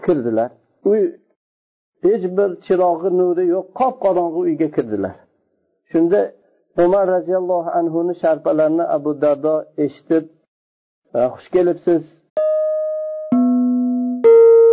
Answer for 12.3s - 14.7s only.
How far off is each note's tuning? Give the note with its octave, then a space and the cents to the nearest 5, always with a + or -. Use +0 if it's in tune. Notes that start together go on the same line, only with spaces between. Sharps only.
D#5 -5
B3 +10
A#4 -30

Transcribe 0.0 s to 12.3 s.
kirdilar. Uy hech bir chirog'i nuri yo'q qop qorong'i uyga kirdilar. Shunda umar roziyallohu anhuni sharpalarini abu dardo eshitib xush kelibsiz